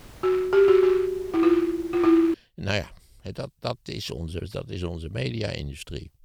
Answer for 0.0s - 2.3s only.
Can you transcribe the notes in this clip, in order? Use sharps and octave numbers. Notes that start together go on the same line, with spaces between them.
F#4
G4
F#4
F#4
E4
F4
F4
E4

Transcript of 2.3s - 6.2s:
Nou ja, dat, dat is onze, dat is onze media-industrie.